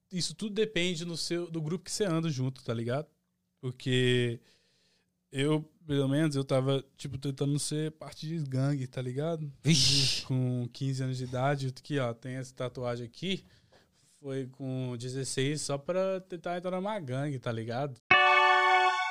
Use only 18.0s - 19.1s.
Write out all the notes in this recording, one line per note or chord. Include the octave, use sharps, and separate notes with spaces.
F#4 D5 F#5 A5 C#6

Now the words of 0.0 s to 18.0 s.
isso tudo depende no seu, do grupo que você anda junto, tá ligado? Porque eu, pelo menos, eu tava, tipo, tentando ser parte de gangue, tá ligado? Vixe. Com 15 anos de idade, aqui, ó, tem essa tatuagem aqui. Foi com 16 só pra tentar entrar numa gangue, tá ligado?